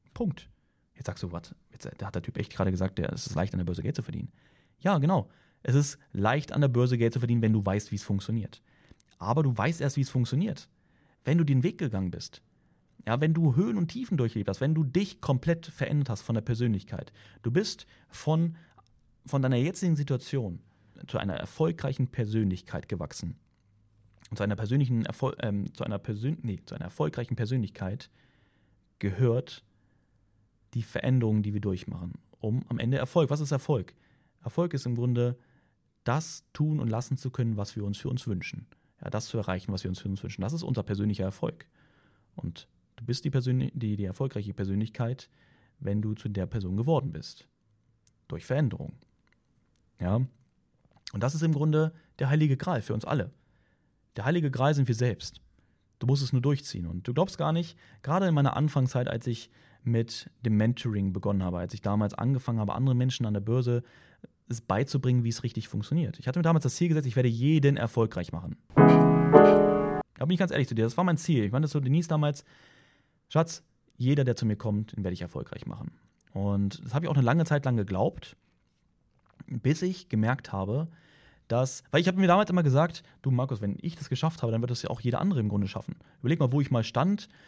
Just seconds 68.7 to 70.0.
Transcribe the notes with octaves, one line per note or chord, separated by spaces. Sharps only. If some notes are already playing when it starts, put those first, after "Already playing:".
C#3 E3 G#3 B3
G#3 D4 F#4 A4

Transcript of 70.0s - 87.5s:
Da bin ich ganz ehrlich zu dir, das war mein Ziel. Ich meinte so, Denise damals, Schatz, jeder, der zu mir kommt, den werde ich erfolgreich machen. Und das habe ich auch eine lange Zeit lang geglaubt, bis ich gemerkt habe, dass, weil ich habe mir damals immer gesagt, du Markus, wenn ich das geschafft habe, dann wird das ja auch jeder andere im Grunde schaffen. Überleg mal, wo ich mal stand,